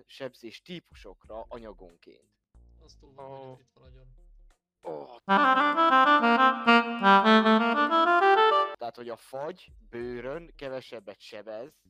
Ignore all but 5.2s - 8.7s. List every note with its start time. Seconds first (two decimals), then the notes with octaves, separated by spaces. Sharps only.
5.29 G3
5.37 D4
5.44 C4
5.55 C4
5.61 D4
5.76 E4
5.91 C4
6.06 D4
6.22 A#3
6.37 C4
6.67 A#3
7.03 G3
7.24 A3
7.44 A3
7.59 A#3
7.74 D4
7.90 E4
8.06 F4
8.21 G4
8.36 A4
8.51 D5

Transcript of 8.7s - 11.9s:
tehát, hogy a fagy bőrön kevesebbet sebez,